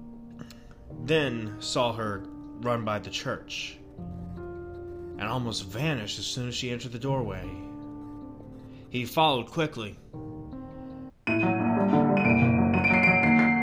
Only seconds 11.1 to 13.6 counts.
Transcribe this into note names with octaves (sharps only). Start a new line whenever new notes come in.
A2 D#7
F#3
A#1
G3
D3
G3
D#7
F#1 D7
F#1
F#3
F#3 D#7
D7
F#3 C7
D7
F#3
D#2 C7
C7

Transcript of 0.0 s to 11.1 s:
then saw her run by the church and almost vanished as soon as she entered the doorway. He followed quickly.